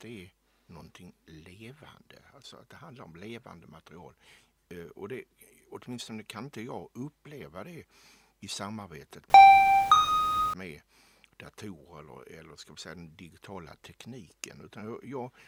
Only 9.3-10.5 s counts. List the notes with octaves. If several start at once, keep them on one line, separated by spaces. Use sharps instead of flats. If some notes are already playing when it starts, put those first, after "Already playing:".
G5
D#6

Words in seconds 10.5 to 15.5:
med datorer eller, eller ska vi säga den digitala tekniken. Utan jag